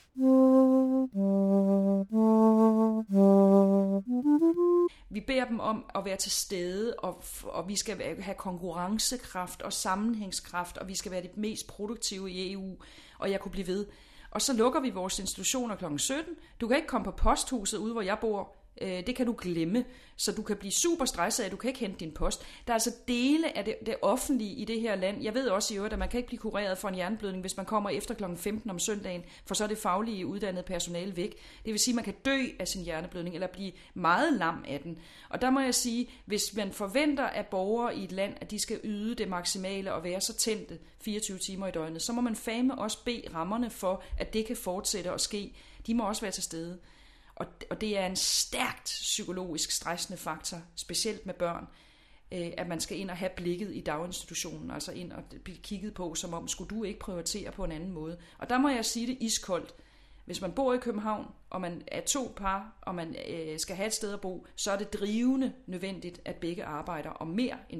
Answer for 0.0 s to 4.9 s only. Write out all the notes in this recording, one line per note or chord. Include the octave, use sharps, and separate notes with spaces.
C4
G3
A3
G3
B3
D4
E4
F4